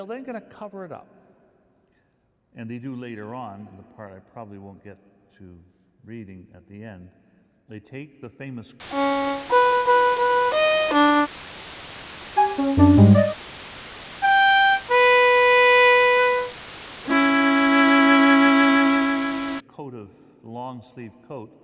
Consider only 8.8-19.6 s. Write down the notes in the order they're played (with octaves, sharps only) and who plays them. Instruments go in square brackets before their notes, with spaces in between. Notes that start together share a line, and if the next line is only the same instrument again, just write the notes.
[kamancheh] C#4
B4
B4
B4
D#5
D4
[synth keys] G4 G#5
C#4
F#2 D4
G#2 G3 G#3
D5 D#5
[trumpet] G5
B4
[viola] C#4 E4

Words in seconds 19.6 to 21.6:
coat of long sleeve coat